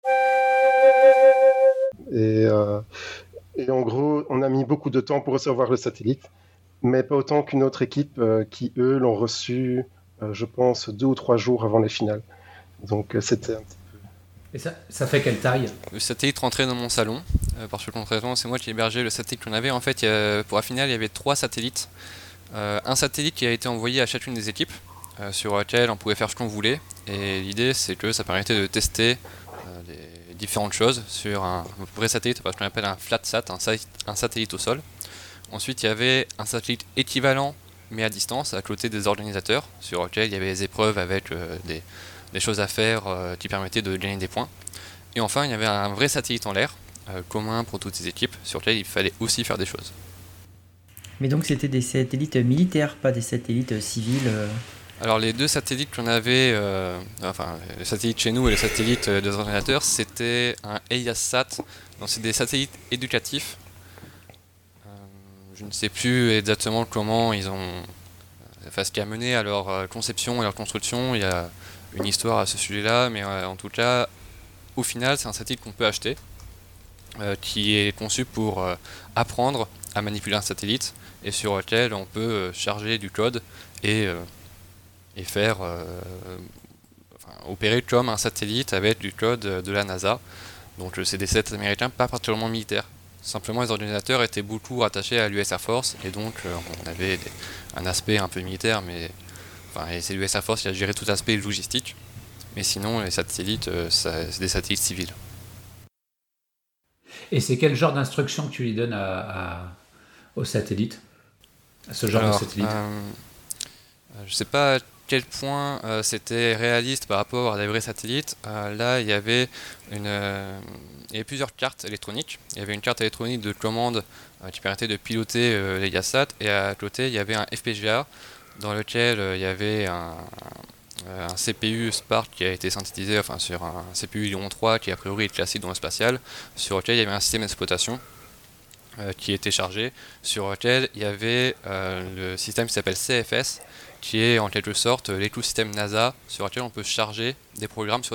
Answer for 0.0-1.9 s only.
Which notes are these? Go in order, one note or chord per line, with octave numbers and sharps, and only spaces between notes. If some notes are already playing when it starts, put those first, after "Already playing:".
C5 G5